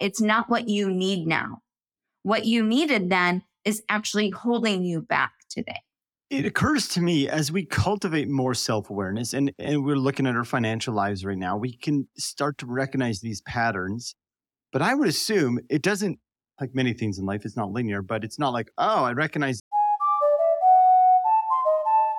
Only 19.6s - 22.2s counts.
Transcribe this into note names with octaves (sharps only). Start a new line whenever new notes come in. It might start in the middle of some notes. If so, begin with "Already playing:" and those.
G#5
D6
D5
E5
F#5
A5
C6
D#5
A5